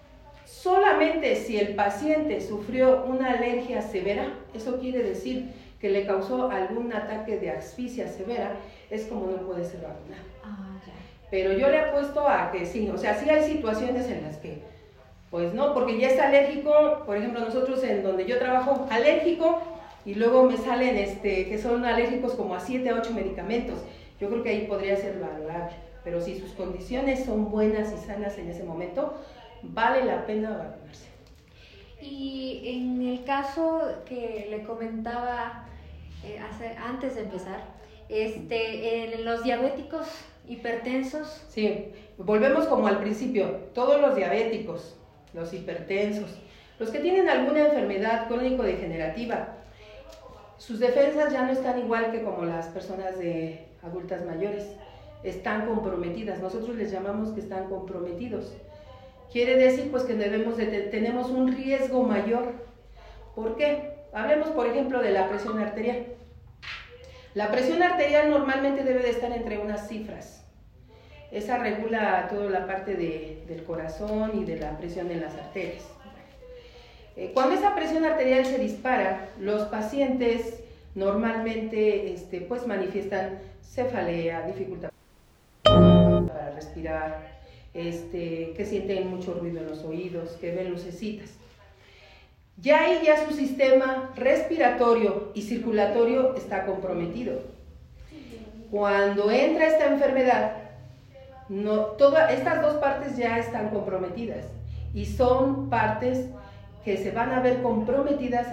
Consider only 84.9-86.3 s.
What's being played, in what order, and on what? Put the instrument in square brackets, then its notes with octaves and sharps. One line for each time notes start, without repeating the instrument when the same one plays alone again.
[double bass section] G#1 F3 [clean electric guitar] D#5